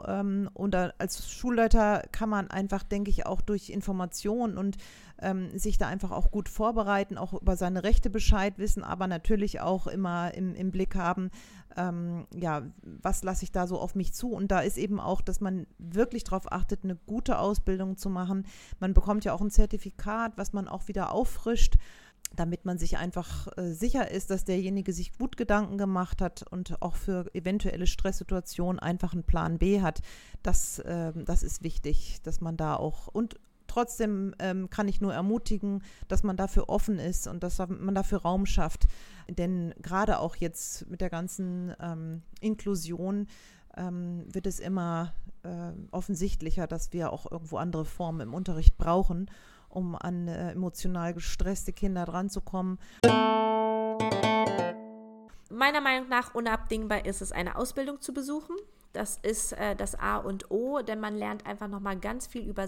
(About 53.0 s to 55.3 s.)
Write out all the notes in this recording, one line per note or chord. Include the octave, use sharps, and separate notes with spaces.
A#3
A3
A3
G3
A3
G3
F3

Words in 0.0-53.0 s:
Ähm, und als Schulleiter kann man einfach, denke ich, auch durch Informationen und ähm, sich da einfach auch gut vorbereiten, auch über seine Rechte Bescheid wissen, aber natürlich auch immer im, im Blick haben, ähm, ja, was lasse ich da so auf mich zu? Und da ist eben auch, dass man wirklich darauf achtet, eine gute Ausbildung zu machen. Man bekommt ja auch ein Zertifikat, was man auch wieder auffrischt damit man sich einfach äh, sicher ist, dass derjenige sich gut Gedanken gemacht hat und auch für eventuelle Stresssituationen einfach einen Plan B hat. Das, äh, das ist wichtig, dass man da auch und Trotzdem ähm, kann ich nur ermutigen, dass man dafür offen ist und dass man dafür Raum schafft. Denn gerade auch jetzt mit der ganzen ähm, Inklusion ähm, wird es immer äh, offensichtlicher, dass wir auch irgendwo andere Formen im Unterricht brauchen. um an äh, emotional gestresste Kinder dranzukommen.